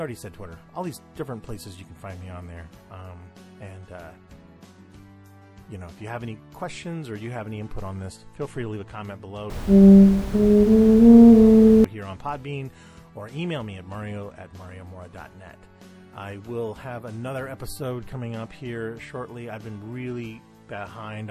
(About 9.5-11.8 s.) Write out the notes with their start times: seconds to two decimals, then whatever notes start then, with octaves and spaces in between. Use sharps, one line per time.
9.68 G3
10.34 G#3
10.67 A3
11.00 A#3
11.33 A3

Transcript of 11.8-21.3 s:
here on Podbean or email me at mario at mariomora.net. I will have another episode coming up here shortly. I've been really behind